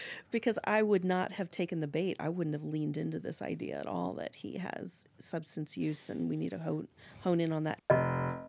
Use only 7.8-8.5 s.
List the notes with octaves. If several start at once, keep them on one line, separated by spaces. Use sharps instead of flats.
F1 D#5